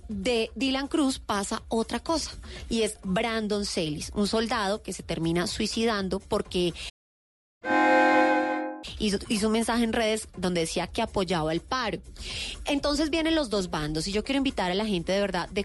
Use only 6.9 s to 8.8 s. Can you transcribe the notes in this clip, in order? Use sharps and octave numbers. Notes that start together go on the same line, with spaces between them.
C4 D#4 F4 C5 F#5 G#5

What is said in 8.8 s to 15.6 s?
hizo, un mensaje en redes donde decía que apoyaba el paro. Entonces vienen los dos bandos y yo quiero invitar a la gente de verdad de